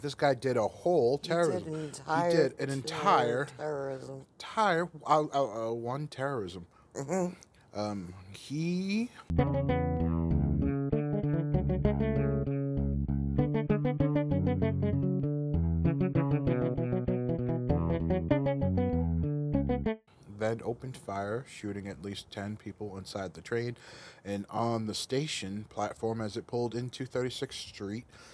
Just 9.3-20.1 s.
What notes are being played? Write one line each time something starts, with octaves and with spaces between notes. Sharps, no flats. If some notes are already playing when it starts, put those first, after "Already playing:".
Already playing: E2
C#3 B3
D4
C#4
E2 B3
E2
C#2
C#3
D3 A3
G#3
D3
E3
C#2 F#3
F#3
C#2 G#3
A3
C#3
C#3
C#2
C#2
D3 B3
A3
D3 G#3
B3
D3 C#4
D4
F#2 C#4
B3
C#3 A3
G#3
C#3
F#3
D3
E2
C#3 E3
F#3
C#3 E3
D3
B2 E3
E3
B2 E3
F#3
B2 F#3
E3
B2
E3
E2 D3
E3
E2
F#3
C#3 D4
C#4
F#2 C#4
B3
E2
D3
C#2 C#4
B3
A3